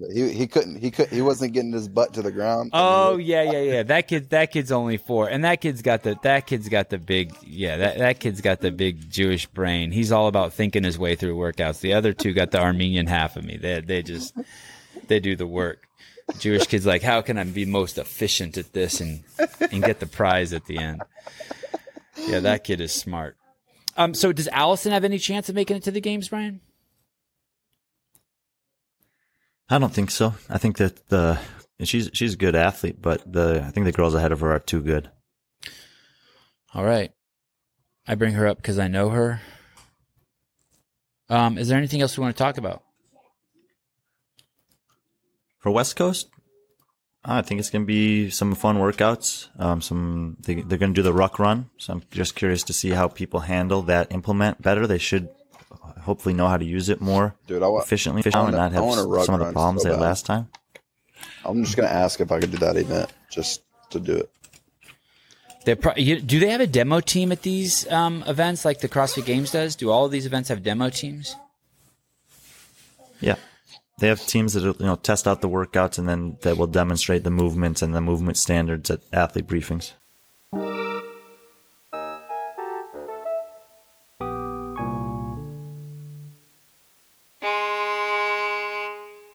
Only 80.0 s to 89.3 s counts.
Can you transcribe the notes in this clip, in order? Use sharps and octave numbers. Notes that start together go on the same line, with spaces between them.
G3 D#4 A#4 D6 E6
D#2 A#3 D#4 G#5 E6
A#4 E5 G#5
F#4 G4 A4 A5 A#5
D2
A3 A4
E5
A#1 B3 G4 D6 D#6
C2 A#2 G#5 C#6
D3
G#3 C6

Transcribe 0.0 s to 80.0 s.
He he couldn't he could he wasn't getting his butt to the ground. Oh yeah, yeah, yeah. That kid, that kid's only four, and that kid's got the that kid's got the big yeah. That that kid's got the big Jewish brain. He's all about thinking his way through workouts. The other two got the Armenian half of me. They they just they do the work. Jewish kid's like, how can I be most efficient at this and and get the prize at the end? Yeah, that kid is smart. Um, so does Allison have any chance of making it to the games, Brian? I don't think so. I think that the she's she's a good athlete, but the I think the girls ahead of her are too good. All right. I bring her up because I know her. Um, is there anything else we want to talk about? For West Coast, I think it's going to be some fun workouts. Um, some they, they're going to do the ruck run, so I'm just curious to see how people handle that implement better. They should hopefully know how to use it more Dude, I wa- efficiently, I and wanna- not I wanna have some of the problems so they had last time. I'm just gonna ask if I could do that event just to do it. They pro- you, do they have a demo team at these um, events like the CrossFit Games does? Do all of these events have demo teams? Yeah. They have teams that you know test out the workouts and then that will demonstrate the movements and the movement standards at athlete briefings.